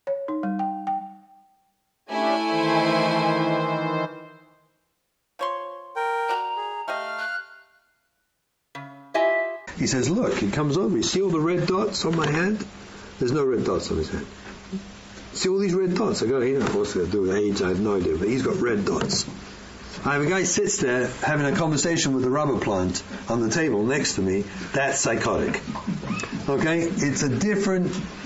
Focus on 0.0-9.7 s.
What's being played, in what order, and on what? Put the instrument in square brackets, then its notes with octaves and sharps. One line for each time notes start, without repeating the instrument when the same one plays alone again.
[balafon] C#5
D#4
G3
G5
G5
[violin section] A3 E4 G#5 [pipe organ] C#4 D4 G4
[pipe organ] D#3 E3 C5
[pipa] F3 C#5 C6
[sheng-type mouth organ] A#4 G5
[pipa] F#4 D5 [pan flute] A#5
[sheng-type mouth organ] G#4
[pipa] A3 G4 D#5 [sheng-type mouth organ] F5 F6
[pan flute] F#6
[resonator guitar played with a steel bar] C#3
E4 F4 G4 D#5 E5 G#5